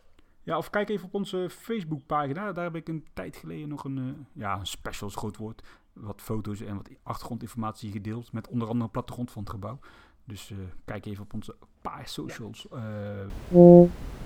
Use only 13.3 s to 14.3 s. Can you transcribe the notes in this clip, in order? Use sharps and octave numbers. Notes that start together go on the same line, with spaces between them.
F3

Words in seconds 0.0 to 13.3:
Ja, of kijk even op onze Facebookpagina. Daar heb ik een tijd geleden nog een, uh, ja, een special is groot woord. Wat foto's en wat achtergrondinformatie gedeeld. Met onder andere een plattegrond van het gebouw. Dus uh, kijk even op onze paar socials. Ja.